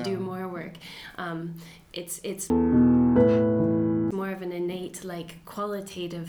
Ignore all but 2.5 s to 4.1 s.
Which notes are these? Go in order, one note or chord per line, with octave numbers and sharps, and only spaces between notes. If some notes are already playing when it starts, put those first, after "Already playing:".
Already playing: E2 A4
B2
A2 B4
E3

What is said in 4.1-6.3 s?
more of an innate like qualitative